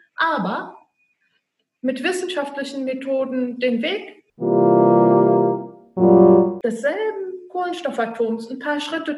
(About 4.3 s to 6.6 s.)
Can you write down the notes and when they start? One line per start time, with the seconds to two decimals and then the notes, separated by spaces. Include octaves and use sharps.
4.41 C3 E3 G3 A#3 F4
5.97 F#2 A#2 F#3 G3 F4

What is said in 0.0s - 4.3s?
Aber mit wissenschaftlichen Methoden den Weg